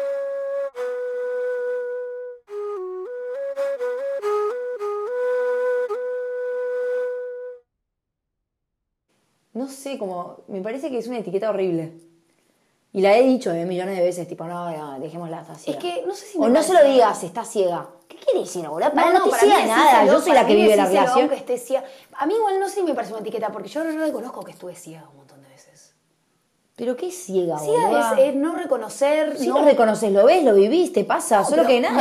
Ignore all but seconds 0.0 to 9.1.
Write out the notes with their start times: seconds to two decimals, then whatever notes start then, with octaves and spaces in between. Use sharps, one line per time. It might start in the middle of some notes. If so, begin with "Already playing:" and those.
Already playing: C#5
0.76 B4
2.49 G#4
2.77 F#4
3.06 B4
3.35 C#5
3.56 C#5
3.79 B4
3.99 C#5
4.22 G#4
4.51 B4
4.79 G#4
5.07 B4
5.89 G#4
5.94 B4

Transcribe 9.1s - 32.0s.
no sé, como, me parece que es una etiqueta horrible. Y la he dicho eh, millones de veces, tipo, no, no, dejémosla, está ciega. que no sé si O me no se lo digas, está ciega. ¿Qué quiere decir, boludo? Para no, te para mí ciega nada, yo soy la para que vive la relación. aunque esté ciega. A mí igual no sé si me parece una etiqueta, porque yo no reconozco que estuve ciega un montón de veces. Pero qué ciega, Sí, boluda. es, es no reconocer. Sí no, lo reconoces, lo ves, lo viviste, pasa, No, solo pero- que nada, no,